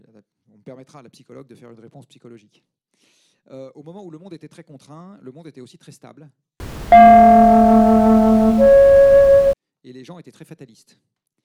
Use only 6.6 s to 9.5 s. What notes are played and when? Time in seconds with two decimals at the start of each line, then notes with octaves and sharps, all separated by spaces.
6.92 A3 F5
8.58 C#5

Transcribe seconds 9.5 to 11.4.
et les gens étaient très fatalistes.